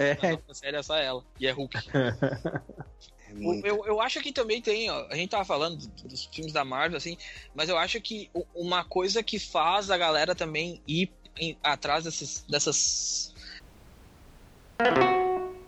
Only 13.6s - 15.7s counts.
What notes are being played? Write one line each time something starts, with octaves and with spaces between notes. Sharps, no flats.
A#3
B3
E3
C3
F#4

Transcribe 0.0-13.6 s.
É. Na, nova série é só ela. E é Hulk. É muito. Eu, eu acho que também tem, ó, a gente tava falando do- dos filmes da Marvel, assim, mas eu acho que uma coisa que faz a galera também ir em- atrás desses, dessas,